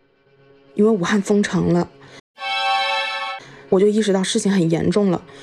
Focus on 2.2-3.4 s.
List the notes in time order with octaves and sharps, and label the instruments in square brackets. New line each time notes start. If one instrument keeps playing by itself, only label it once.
[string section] C#5 G5 A5 C#6 E6